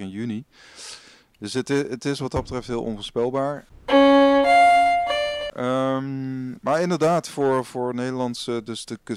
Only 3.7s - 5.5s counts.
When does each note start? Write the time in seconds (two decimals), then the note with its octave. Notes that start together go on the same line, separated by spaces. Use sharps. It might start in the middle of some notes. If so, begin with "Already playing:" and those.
3.88 C#4
4.46 F5
5.08 D5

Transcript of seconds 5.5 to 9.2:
Um, maar inderdaad, voor, voor Nederlandse, dus de